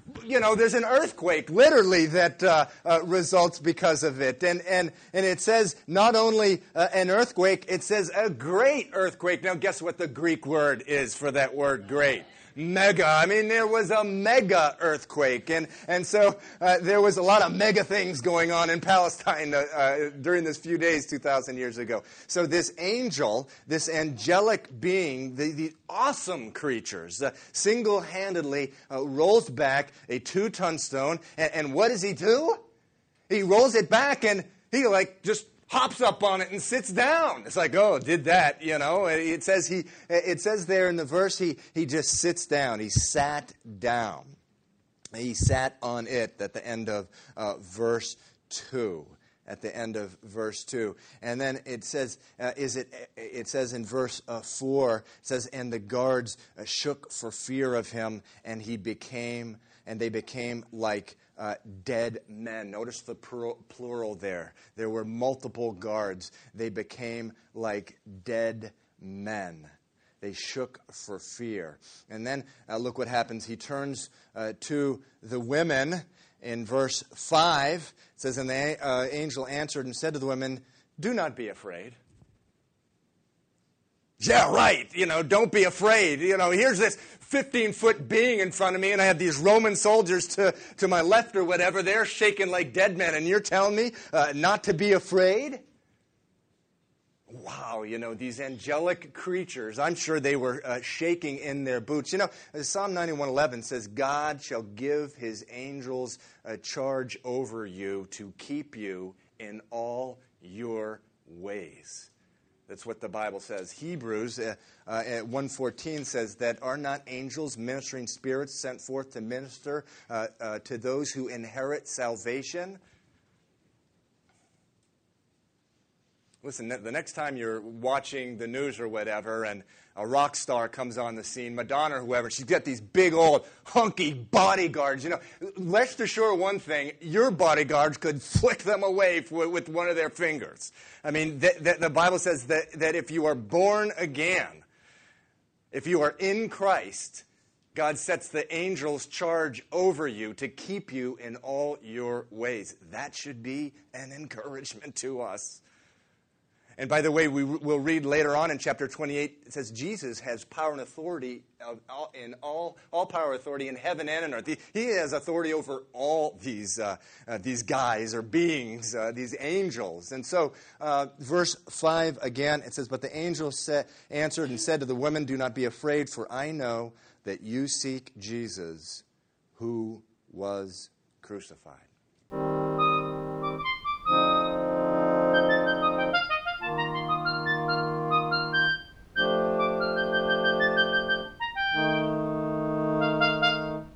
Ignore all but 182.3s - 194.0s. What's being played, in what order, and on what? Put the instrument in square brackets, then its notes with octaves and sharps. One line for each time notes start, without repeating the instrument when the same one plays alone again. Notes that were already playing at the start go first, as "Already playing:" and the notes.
Already playing: [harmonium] D#3 G3 C4
[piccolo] D#6
D6
D6
C6
D6
[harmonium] D3 F3 C4 D#4 [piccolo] D#6
[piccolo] G6
A6
G6
D#6
G5
F5
D#5
F5
[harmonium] D#3 A#3 F4 [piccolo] A5
[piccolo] A#5
C6
D#6
F6
A6
F6
D#6
F6
G6
[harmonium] F3 A3 D4 G4 [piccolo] G6
[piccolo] D6
F6
G6
G6
G6
G6
A6
G6
G6
G6
A#5
G5
[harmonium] D#3 A3 D#4
[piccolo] F5
F5
F5